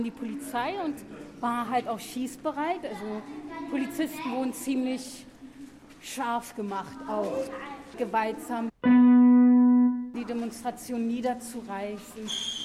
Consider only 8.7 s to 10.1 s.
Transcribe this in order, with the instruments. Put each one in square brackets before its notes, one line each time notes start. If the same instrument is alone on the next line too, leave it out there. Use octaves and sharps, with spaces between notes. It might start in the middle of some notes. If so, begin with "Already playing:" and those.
[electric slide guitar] B3 B4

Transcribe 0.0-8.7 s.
die Polizei und war halt auch schießbereit. Also Polizisten wurden ziemlich scharf gemacht, auch gewaltsam